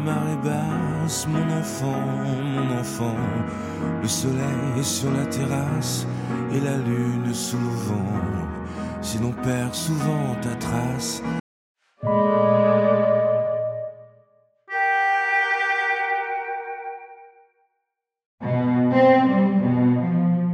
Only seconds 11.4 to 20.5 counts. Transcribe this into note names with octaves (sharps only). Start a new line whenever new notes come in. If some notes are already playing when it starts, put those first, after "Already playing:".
A#2 G#3 A3 D5 D#5 B5
F#4 G4 A#4 G5
B2
C4
G3
B2
F3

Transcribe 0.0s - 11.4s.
marée basse, mon enfant, mon enfant, le soleil sur la terrasse et la lune sous le vent. Si l'on perd souvent ta trace